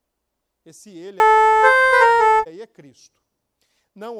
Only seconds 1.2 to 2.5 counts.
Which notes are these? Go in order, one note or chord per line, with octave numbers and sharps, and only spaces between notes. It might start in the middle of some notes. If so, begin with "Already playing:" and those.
Already playing: A4
C5
B4
A#4
A4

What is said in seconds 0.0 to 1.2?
Esse ele